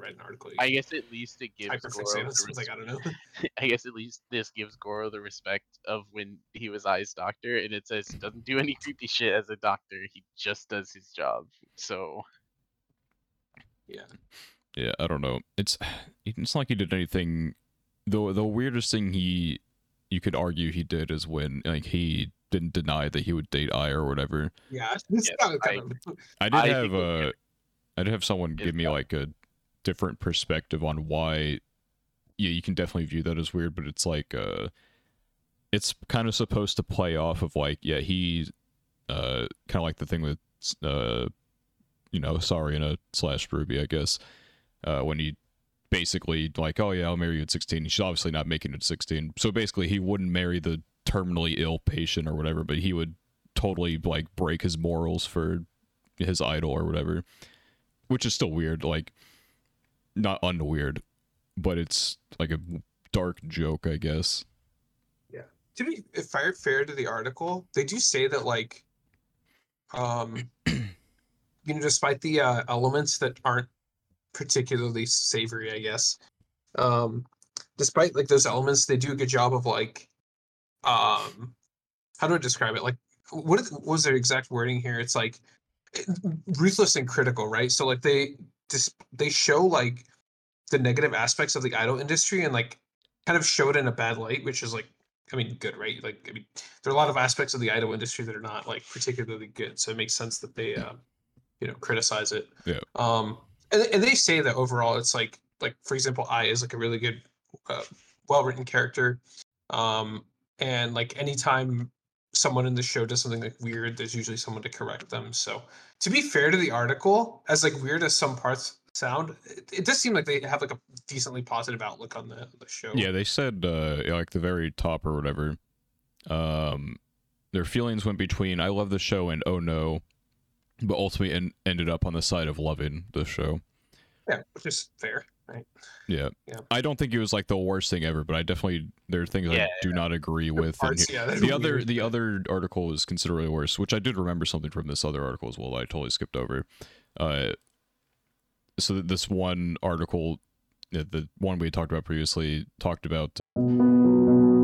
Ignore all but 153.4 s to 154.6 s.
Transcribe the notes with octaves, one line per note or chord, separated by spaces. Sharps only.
B2
B3
F#3
B2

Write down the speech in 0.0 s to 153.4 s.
write an article, I guess at least it gives hyperfixate Goro on the something. I don't know. I guess at least this gives Goro the respect of when he was Ai's doctor, and it says he doesn't do any creepy shit as a doctor. He just does his job. So Yeah, Yeah, I don't know. It's it's not like he did anything. The the weirdest thing he you could argue he did is when like he didn't deny that he would date Ai or whatever. yeah. It's Yes, kind of, kind of, I did I have think it- uh I did have someone give me like a different perspective on why yeah, you can definitely view that as weird, but it's like uh it's kind of supposed to play off of like yeah, he uh kind of like the thing with uh you know, Sarina slash Ruby, I guess. Uh when he basically like, oh yeah, I'll marry you at 16. She's obviously not making it 16. So basically, he wouldn't marry the terminally ill patient or whatever, but he would totally like break his morals for his idol or whatever, which is still weird. Like, not unweird, but it's like a dark joke, I guess. Yeah. To be fair, fair to the article, they do say that like, um, you know, despite the uh, elements that aren't particularly savory, I guess, um, despite like those elements, they do a good job of like, um, how do I describe it? Like, what, is, what was their exact wording here? It's like ruthless and critical, right? So like they just they show like the negative aspects of the idol industry and like kind of show it in a bad light, which is like I mean, good, right? Like, I mean, there are a lot of aspects of the idol industry that are not like particularly good, so it makes sense that they, uh, you know, criticize it. Yeah. Um, and and they say that overall, it's like like for example, Ai is like a really good, uh, well written character, um, and like anytime someone in the show does something like weird, there's usually someone to correct them. So to be fair to the article, as like weird as some parts sound, it, it does seem like they have like a decently positive outlook on the the show. Yeah, they said uh, like the very top or whatever. Um, their feelings went between "I love the show" and "Oh no," but ultimately en- ended up on the side of loving the show. yeah, which is fair, right? Yeah. Yeah. I don't think it was like the worst thing ever, but I definitely there are things I Yeah. do not agree with. and Parts, yeah, the are other weird. the other article was considerably worse, which I did remember something from this other article as well. That I totally skipped over. Uh, so this one article, uh, the one we had talked about previously, talked about